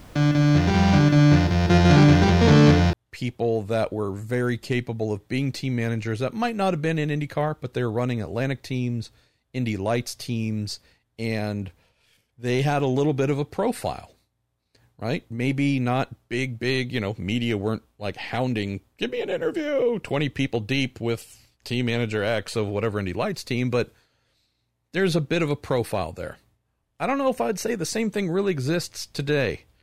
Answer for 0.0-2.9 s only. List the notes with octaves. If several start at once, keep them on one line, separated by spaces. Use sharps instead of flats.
D3
D3
F2
G3
F2
D3
D3
F2
F2
F2 F3
D3 F3
G3
F2
G3
F2
A#3
D3 A3
F2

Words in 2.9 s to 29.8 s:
people that were very capable of being team managers that might not have been in IndyCar, but they're running Atlantic teams Indy Lights teams, and they had a little bit of a profile, right? Maybe not big, big, you know, media weren't like hounding, give me an interview, 20 people deep with team manager X of whatever Indy Lights team, but there's a bit of a profile there. I don't know if I'd say the same thing really exists today.